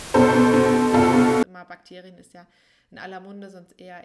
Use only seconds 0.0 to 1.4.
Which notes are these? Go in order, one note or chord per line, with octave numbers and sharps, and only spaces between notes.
B2 A4 C5
B2
B2
B2
B2 F4 A4
B2